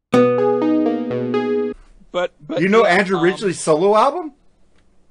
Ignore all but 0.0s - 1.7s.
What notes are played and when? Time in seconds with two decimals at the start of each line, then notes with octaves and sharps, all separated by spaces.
0.13 B2 B3
0.38 G#4
0.62 D#4
0.86 A#3
1.10 B2
1.34 G#4